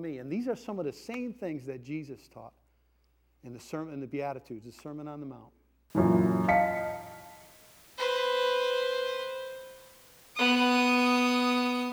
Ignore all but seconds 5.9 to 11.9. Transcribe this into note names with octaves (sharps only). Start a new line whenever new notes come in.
F#2 A#2 E3
D#5 F5 A5 B6 C#7
B4 C5
B3 D#6